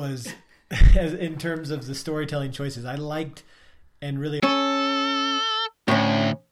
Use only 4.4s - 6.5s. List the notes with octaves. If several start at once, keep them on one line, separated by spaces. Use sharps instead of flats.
C#4 A4
D2 A2 C#4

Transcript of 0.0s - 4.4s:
was, in terms of the storytelling choices, I liked and really